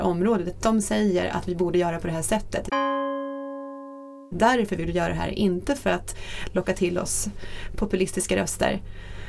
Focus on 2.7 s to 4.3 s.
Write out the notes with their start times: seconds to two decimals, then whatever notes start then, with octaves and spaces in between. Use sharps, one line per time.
2.72 C#4 C#5 C6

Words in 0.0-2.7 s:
området. De säger att vi borde göra på det här sättet.